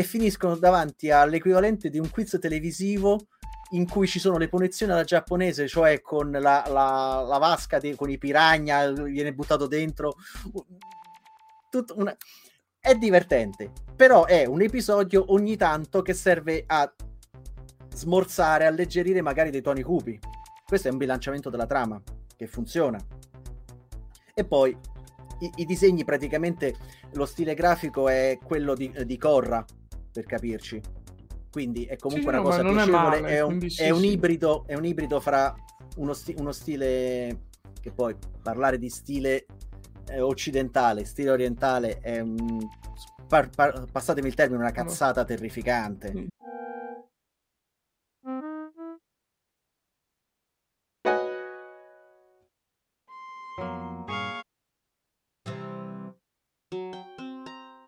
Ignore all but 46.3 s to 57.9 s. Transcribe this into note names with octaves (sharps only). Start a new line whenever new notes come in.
A#3 B3 F5 G5 G#5
C4
D#4
E4
F#4 B4 C#5 D#5 F#5 G#5
C6
F2 F3 F#3 A#3 B3
G2 A#2 G#4 F5 C#6
C3 E3 G3
F#3
G5
C4
A#5